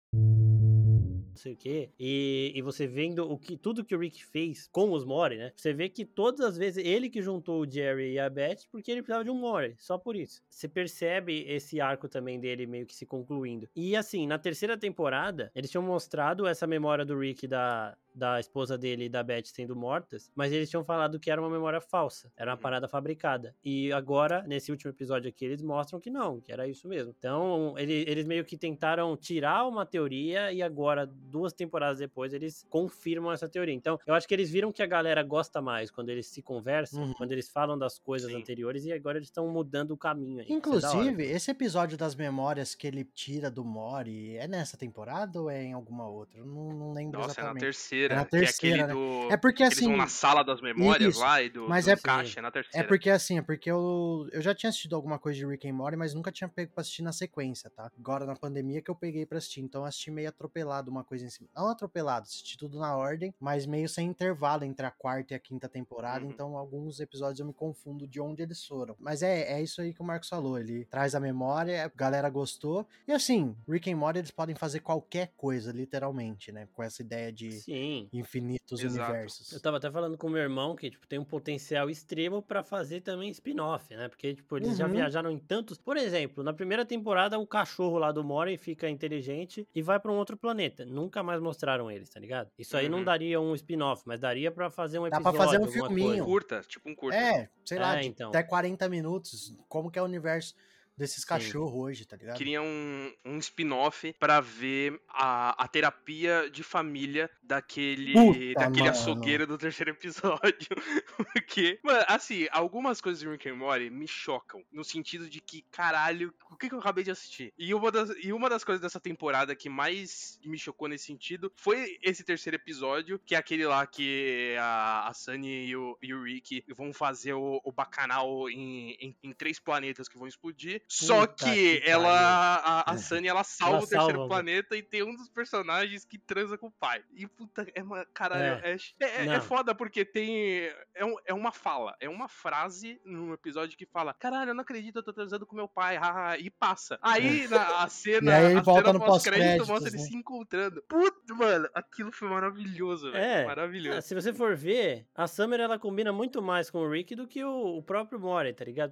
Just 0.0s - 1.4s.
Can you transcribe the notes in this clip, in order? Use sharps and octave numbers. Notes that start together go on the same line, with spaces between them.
A2
A2
A2
A2
F#2